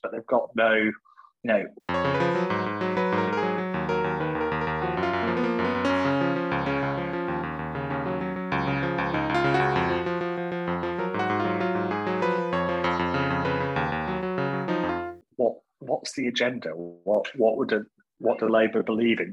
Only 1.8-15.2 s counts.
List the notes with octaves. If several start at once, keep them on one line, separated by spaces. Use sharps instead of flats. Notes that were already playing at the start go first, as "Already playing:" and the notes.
F2
C#5
C#3
B4
F3
F#3
G#2
G#2
F#3
F#3 B4
G#2
A#4
G#2
A#4
G#4
F#3
F#3
D#2
F#3 A#4
D#2
D#3 B4
D#2
A#4
D#2
A#4
D#2
F3 F#4
F#2
F4
F#2
F3 A#3
B3
F3 A#3
F#2
B3
F#2
F#2 C#4
C#3
F3
F3
C#2
C#3 C#4
C#2
F3
F3
D#2
D#2
D#2
C#3
D#2 C#4
F#3
F#3
F#3
C#2
C#3
F3
C#2
C#2 D#4
C#2 F4
C#3
F#4
C#2
F2
F3
F3
F3
F3
F3
F2
F3
F#3 A#4
G#2
F#4
G#2
F4
F#3
F#3 F4
G#2
G#2 G#4
F#3
F3 B4
F3
F2 C#5
F3
F2
F2
C#3
F2
C#3 B4
C#3
D#2
D#2
F#3
F#3
C#3
F#3
F3 D#4
F2
F4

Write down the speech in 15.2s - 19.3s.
what what's the agenda? What what would a what do Labour believe in?